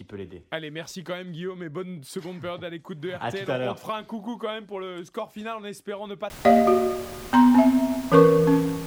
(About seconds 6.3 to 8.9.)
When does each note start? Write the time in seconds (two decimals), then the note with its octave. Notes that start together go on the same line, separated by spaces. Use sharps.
6.45 A#3 G4 D5 D#5 F5
6.67 F#4
7.33 B3 A#5 C6
7.55 C4 E5
8.12 E3 C#4 A#4 B4 C#6
8.47 C#4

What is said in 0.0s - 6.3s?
peut l'aider. Allez, merci quand même Guillaume et bonne seconde période à l'écoute de À RTL. tout à l'heure. On te fera un coucou quand même pour le score final en espérant ne pas